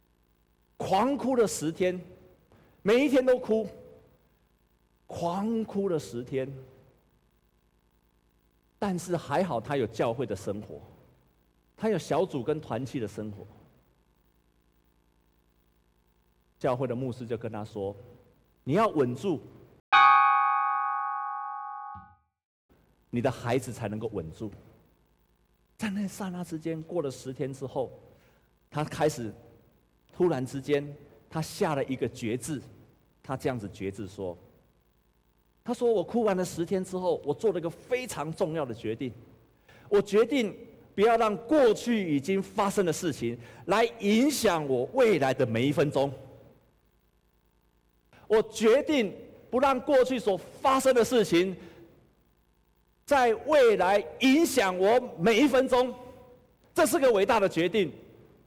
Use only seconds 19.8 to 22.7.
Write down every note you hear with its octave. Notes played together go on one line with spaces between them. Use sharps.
G5 G#5 C#6 D#6 F#6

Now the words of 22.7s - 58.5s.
你的孩子才能够稳住。在那刹那之间，过了十天之后，他开始突然之间，他下了一个决志，他这样子决志说：“他说我哭完了十天之后，我做了一个非常重要的决定，我决定不要让过去已经发生的事情来影响我未来的每一分钟。我决定不让过去所发生的事情。”在未来影响我每一分钟，这是个伟大的决定。